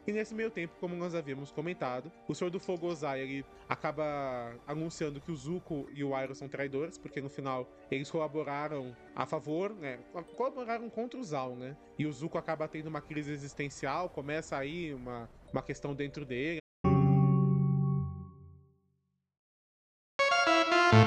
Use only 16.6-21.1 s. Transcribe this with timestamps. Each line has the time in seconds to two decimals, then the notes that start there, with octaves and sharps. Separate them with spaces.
16.84 F2 C#3 F#3 G4 C#6
20.19 C#5
20.31 F5
20.47 E4
20.72 F4
20.92 A2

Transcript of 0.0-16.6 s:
e nesse meio tempo, como nós havíamos comentado, o Senhor do Fogo Ozai, ele acaba anunciando que o Zuko e o Iroh são traidores, porque no final eles colaboraram a favor, né? Colaboraram contra o Zal, né? E o Zuko acaba tendo uma crise existencial, começa aí uma, uma questão dentro dele,